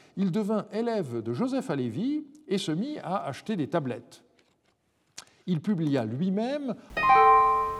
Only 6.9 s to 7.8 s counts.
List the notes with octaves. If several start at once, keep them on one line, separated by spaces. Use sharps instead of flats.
D#5
C6
G5
A4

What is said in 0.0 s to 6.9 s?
il devint élève de Joseph Halévy et se mit à acheter des tablettes. Il publia lui-même,